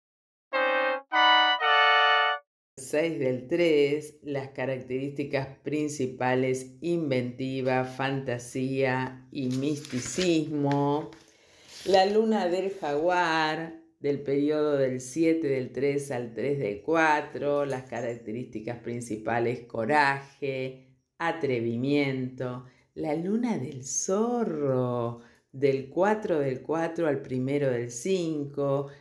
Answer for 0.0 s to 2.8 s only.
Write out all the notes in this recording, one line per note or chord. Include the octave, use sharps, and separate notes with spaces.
C4 C#4 D#4 C5 D5
D#4 D5 F#5 B5
A4 D5 D#5 F5 F#5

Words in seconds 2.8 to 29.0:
6 del 3, las características principales inventiva, fantasía y misticismo. La luna del jaguar, del periodo del 7 del 3 al 3 del 4, las características principales coraje, atrevimiento. La luna del zorro, del 4 del 4 al primero del 5,